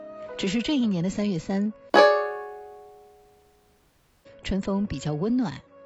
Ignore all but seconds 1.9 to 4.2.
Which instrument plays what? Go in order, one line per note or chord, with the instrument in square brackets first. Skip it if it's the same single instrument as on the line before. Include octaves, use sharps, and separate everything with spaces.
[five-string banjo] F#4 G#4 C#5 D5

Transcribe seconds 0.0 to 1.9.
只是这一年的三月三，